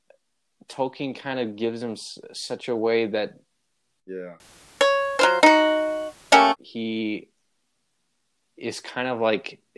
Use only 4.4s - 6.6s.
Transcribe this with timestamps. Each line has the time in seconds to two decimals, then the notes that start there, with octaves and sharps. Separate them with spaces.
4.81 C#5
5.19 F#3 F4 C5
5.43 D#4 F#4
6.32 A3 A#3 C#4 G4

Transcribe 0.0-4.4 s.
Tolkien. Kind of gives him s- such a way that Yeah.